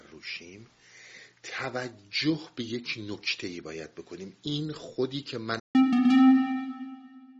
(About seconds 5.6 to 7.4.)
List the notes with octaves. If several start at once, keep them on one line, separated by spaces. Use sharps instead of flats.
C4
B3
B3
C4